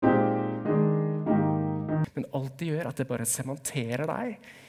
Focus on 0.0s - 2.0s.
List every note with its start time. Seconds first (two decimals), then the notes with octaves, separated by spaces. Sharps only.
0.02 A#2 G#3 C4 D#4 G4
0.65 D#3 G#3 D4
1.26 G#2 D#3 A#3 D#4 G4
1.89 D#3